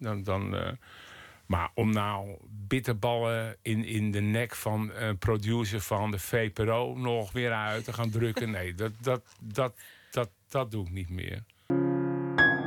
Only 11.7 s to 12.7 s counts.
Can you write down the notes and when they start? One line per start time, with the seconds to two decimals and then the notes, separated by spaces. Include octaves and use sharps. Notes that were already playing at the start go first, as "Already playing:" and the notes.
Already playing: C#3 F3
12.38 G#6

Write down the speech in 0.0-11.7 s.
Dan, dan, eh, maar om nou bitterballen in, in de nek van een producer van de VPRO nog weer uit te gaan drukken. Nee, dat, dat, dat, dat, dat doe ik niet meer.